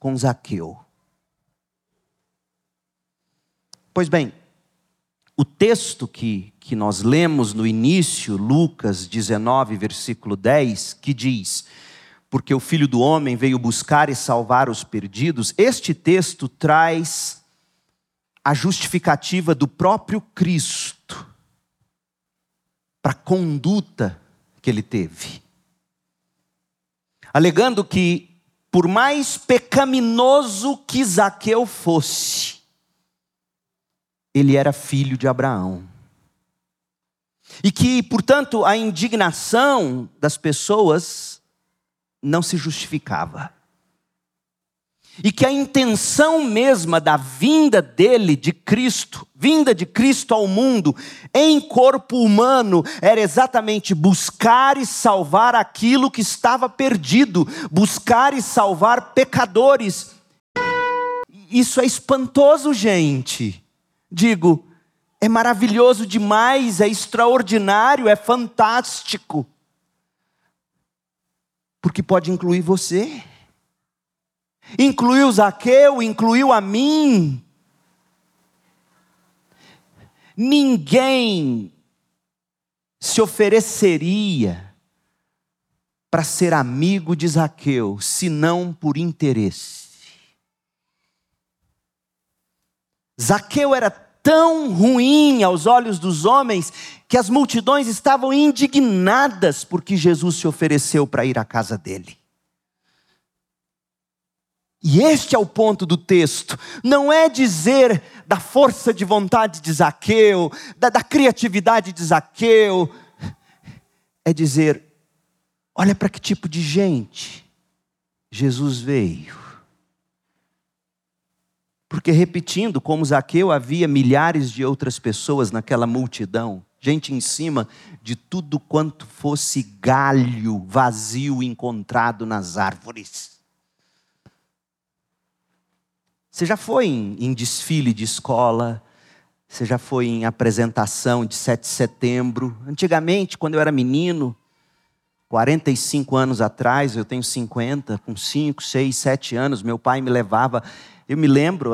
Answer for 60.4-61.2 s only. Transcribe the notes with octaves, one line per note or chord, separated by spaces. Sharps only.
B4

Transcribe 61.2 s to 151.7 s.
Isso é espantoso, gente. Digo, é maravilhoso demais, é extraordinário, é fantástico. Porque pode incluir você. Incluiu Zaqueu, incluiu a mim. Ninguém se ofereceria para ser amigo de Zaqueu, senão por interesse. Zaqueu era tão ruim aos olhos dos homens que as multidões estavam indignadas porque Jesus se ofereceu para ir à casa dele. E este é o ponto do texto. Não é dizer da força de vontade de Zaqueu, da, da criatividade de Zaqueu. É dizer: olha para que tipo de gente Jesus veio. Porque, repetindo, como Zaqueu, havia milhares de outras pessoas naquela multidão, gente em cima de tudo quanto fosse galho vazio encontrado nas árvores. Você já foi em, em desfile de escola? Você já foi em apresentação de 7 de setembro? Antigamente, quando eu era menino, 45 anos atrás, eu tenho 50, com 5, 6, 7 anos, meu pai me levava eu me lembro,